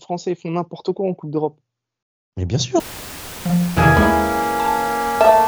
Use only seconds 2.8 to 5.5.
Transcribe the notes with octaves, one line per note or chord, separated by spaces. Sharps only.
F3
E2 C3 D#3 E3 A#3 C#4 G#4 G#5
D#2 G#3 E4
A5
A3 A#3 E5 A5